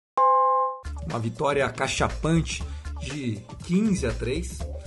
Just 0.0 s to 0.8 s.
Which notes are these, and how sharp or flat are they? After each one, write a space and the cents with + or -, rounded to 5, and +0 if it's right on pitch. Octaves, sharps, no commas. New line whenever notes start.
C5 -35 G#5 -30 C6 +15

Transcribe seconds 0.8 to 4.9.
uma vitória cachapante de 15 a 3.